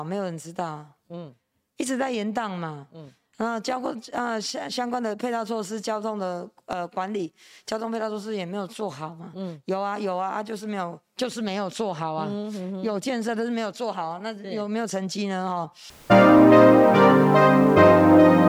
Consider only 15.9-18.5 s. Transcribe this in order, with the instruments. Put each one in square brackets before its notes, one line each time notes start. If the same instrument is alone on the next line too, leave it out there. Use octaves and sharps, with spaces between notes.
[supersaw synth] A#2 G3 C4 D#4 D5 F5
C5 D#5
D3 G3 C4 A#4 D5
C5 D#5
G2 F3 C4 D#4 C5 D#5
D#5